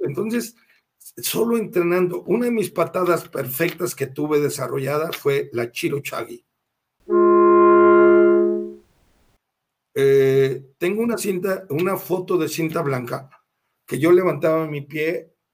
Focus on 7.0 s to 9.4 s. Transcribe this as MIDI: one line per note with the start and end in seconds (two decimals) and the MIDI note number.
7.09 8.78 56
7.09 8.78 65